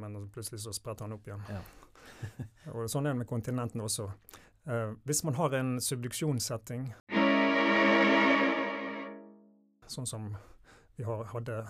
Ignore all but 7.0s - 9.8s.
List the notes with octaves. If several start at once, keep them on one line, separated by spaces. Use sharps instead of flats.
G#3 C#4 E4 A#4 C#5 D5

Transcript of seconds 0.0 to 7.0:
men plutselig så spretter den opp igjen. Ja. og Sånn er det med kontinentene også. Eh, hvis man har en subduksjonssetting,